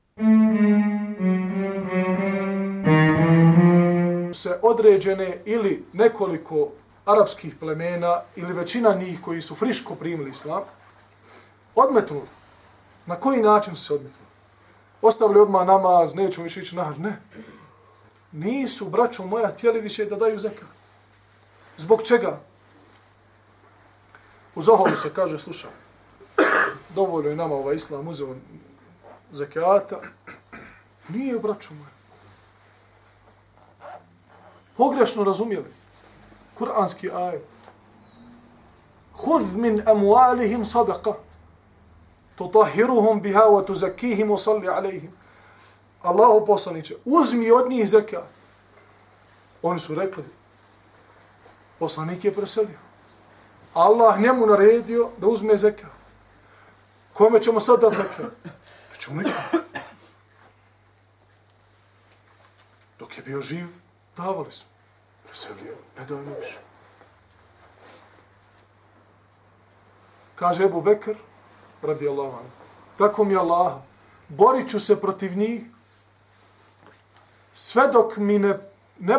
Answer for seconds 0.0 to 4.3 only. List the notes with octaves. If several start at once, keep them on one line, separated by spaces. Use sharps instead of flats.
A3
G#3
F#3
G3
F#3
G3
D#3
E3
F3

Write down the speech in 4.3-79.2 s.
se određene ili nekoliko arapskih plemena ili većina njih koji su friško primili islam, odmetnuli. Na koji način su se odmetnuli? Ostavili odmah namaz, nećemo više ići na Ne. Nisu, braćo moja, htjeli više da daju zekat. Zbog čega? U Zoholu se kaže, slušaj, dovoljno je nama ovaj islam uzeo zekijata. Nije, braćo moja. Pogrešno razumijeli. Kur'anski ajet. Hudh min amualihim sadaqa. Tutahiruhum biha wa tuzakihim wa salli alaihim. Allahu poslaniće, uzmi od njih zekat. Oni su rekli, poslanik je preselio. Allah njemu naredio da uzme zekat. Kome ćemo sad dati zekat? Nećemo nikom. Dok je bio živ, davali smo. Preselio, ne dao više. Kaže Ebu Bekr, radi Allah, tako mi Allah, borit ću se protiv njih, sve dok mi ne, ne